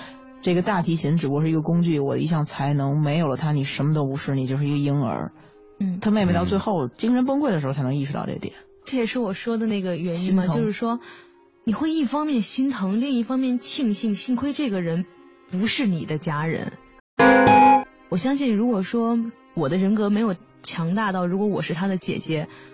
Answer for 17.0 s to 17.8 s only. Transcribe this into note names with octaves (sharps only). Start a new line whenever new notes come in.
G#3 A#3 C4 B4
G#5